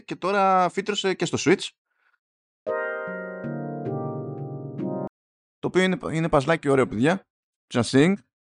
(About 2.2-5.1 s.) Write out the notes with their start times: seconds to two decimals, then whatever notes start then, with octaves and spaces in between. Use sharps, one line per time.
2.67 G4 A#4 C5 D#5
3.07 F#3
3.44 D3 A#3 E4
3.85 A#2 C#3 D#4 G4
4.38 C#3
4.78 F#3 G3 C4 D#4 F4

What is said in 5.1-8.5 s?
το οποίο είναι, είναι παζλάκι ωραίο παιδιά, Just